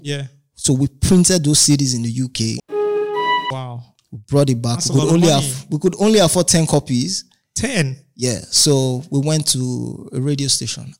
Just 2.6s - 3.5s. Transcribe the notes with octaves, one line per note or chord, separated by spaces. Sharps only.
G#4
B5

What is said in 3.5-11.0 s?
Wow. We brought it back. That's we could only aff- we could only afford ten copies. Ten. Yeah, so we went to a radio station.